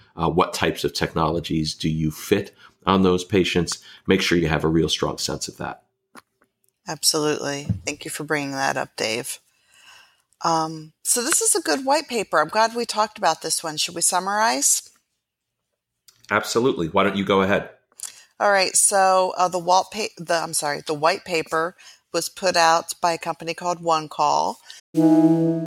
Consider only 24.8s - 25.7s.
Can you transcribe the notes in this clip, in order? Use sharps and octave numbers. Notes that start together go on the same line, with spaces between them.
E3 D#4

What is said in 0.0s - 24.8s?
Uh, what types of technologies do you fit on those patients? Make sure you have a real strong sense of that. Absolutely. Thank you for bringing that up, Dave. Um, so this is a good white paper. I'm glad we talked about this one. Should we summarize? Absolutely. Why don't you go ahead? All right. So uh, the Walt pa- the I'm sorry, the white paper was put out by a company called One Call